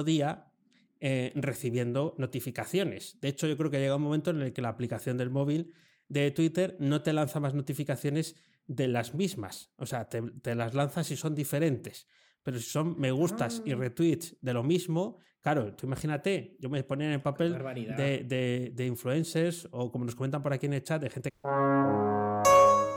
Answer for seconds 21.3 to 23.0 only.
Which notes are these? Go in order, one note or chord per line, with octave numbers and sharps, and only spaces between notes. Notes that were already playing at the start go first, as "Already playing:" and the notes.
C#3 C#4
G#2
C#5